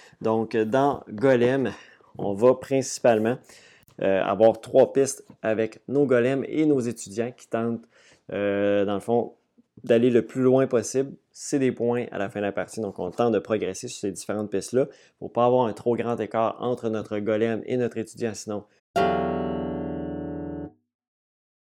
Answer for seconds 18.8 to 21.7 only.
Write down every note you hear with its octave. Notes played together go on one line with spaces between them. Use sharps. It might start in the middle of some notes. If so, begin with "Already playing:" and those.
E2 D3 F#3 G4 F5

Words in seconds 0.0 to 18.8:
Donc, dans Golem, on va principalement avoir trois pistes avec nos golems et nos étudiants qui tentent, dans le fond, d'aller le plus loin possible. C'est des points à la fin de la partie, donc on tente de progresser sur ces différentes pistes-là pour ne pas avoir un trop grand écart entre notre golem et notre étudiant, sinon